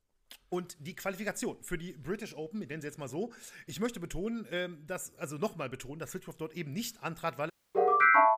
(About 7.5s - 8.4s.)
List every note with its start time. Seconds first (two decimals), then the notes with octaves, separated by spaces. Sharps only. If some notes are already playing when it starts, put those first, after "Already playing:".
7.75 G4 G#4 A#4 D5 F5 F#5
7.88 D6
8.00 E6 F#6 G6 B6 C7 D7
8.14 E5 F5 A5 B5 C#6